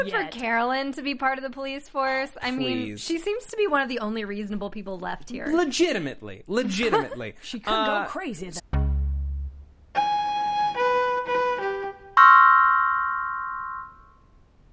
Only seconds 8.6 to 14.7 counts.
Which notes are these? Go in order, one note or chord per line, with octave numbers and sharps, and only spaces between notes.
C#2
G#5
B4
B4
G4
C6 C#6 E6 F6 G6 A#6